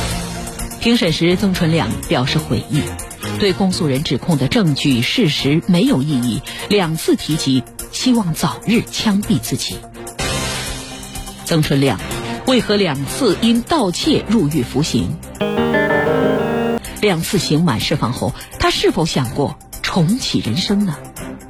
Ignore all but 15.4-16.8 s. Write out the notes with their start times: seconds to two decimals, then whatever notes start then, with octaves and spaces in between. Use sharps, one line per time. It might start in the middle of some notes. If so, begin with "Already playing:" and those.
15.41 D#3 G#3
15.57 D#2 A#3
15.73 G#3 D4
15.89 F1 D4
16.06 D#3 C4
16.23 G#3
16.38 D#3 A#3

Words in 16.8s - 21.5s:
两次刑满释放后，他是否想过重启人生呢？